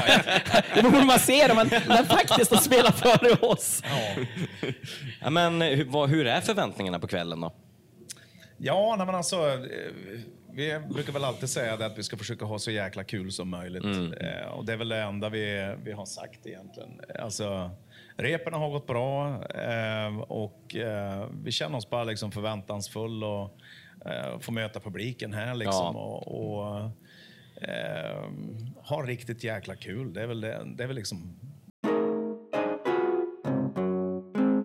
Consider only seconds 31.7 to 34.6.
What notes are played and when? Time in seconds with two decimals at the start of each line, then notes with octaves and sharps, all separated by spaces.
31.84 A3 D#4 G#4 A#4
32.53 D4 D#4 G#4 C5 D#5
32.85 F4 F#4 G#4 B4
33.45 C#2 G#2 C3
33.76 F#2 F#3
34.35 G#3 C4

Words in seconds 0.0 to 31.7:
det borde man se det, men, men faktiskt att spela före oss. Ja, men hur, vad, hur är förväntningarna på kvällen då? Ja, nej, men alltså, eh, vi brukar väl alltid säga det att vi ska försöka ha så jäkla kul som möjligt. Mm. Eh, och det är väl det enda vi, vi har sagt egentligen. Alltså, repen har gått bra eh, och eh, vi känner oss bara liksom förväntansfull och eh, få möta publiken här liksom. Ja. Och, och eh, ha riktigt jäkla kul. Det är väl, det, det är väl liksom